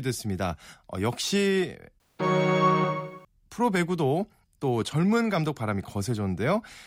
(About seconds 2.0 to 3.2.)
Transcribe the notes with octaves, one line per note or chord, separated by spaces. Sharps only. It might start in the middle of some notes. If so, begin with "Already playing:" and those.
D#3 F#3 C#5 C#6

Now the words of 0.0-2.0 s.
됐습니다. 어, 역시